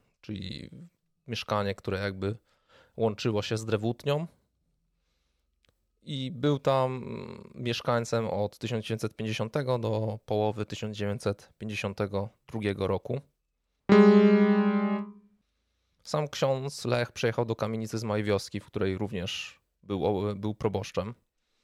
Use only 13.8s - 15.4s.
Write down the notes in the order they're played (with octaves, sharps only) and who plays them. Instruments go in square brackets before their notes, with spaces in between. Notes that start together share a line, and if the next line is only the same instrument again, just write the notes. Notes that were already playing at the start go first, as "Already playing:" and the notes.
[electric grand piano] G3 G#3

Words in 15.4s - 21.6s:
Sam ksiądz Lech przyjechał do kamienicy z mojej wioski, w której również był, był proboszczem.